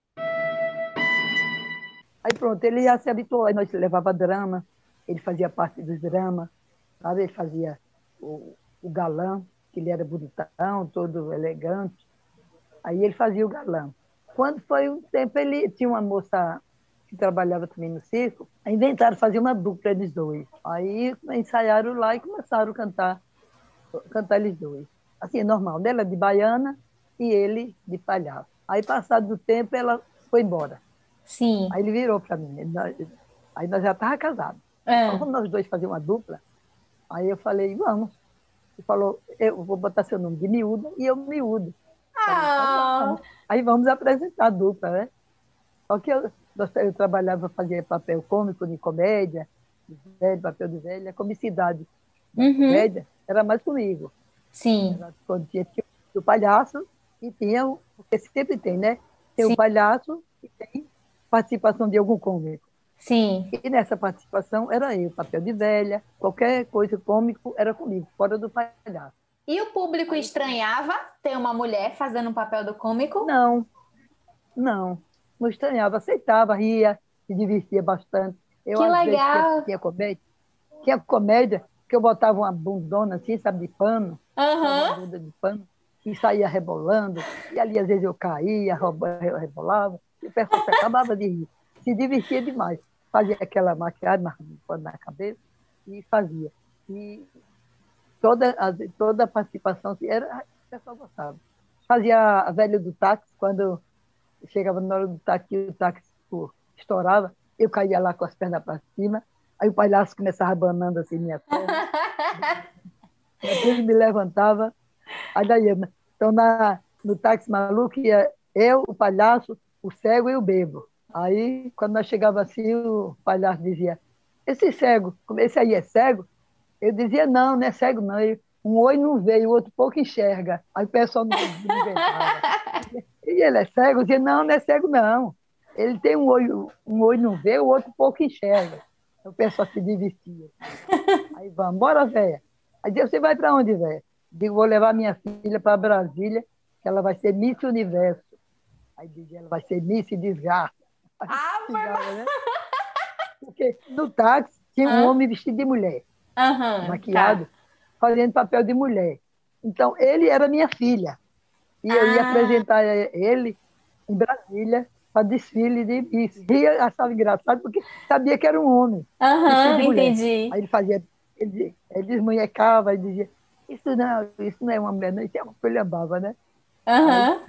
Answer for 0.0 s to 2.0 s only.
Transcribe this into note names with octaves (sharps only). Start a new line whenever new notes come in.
E5
B5